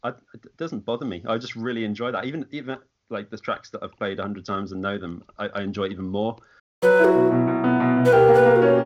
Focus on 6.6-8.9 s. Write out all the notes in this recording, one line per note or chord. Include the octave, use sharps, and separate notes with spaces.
F#3 B4
E4
F#4
B2
B2
B2
B3
B2
B2
B4
G4 A#4
A#3
B4
A#3
F#4
C#4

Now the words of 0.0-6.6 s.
I, it doesn't bother me. I just really enjoy that. Even even like the tracks that I've played a hundred times and know them, I, I enjoy even more.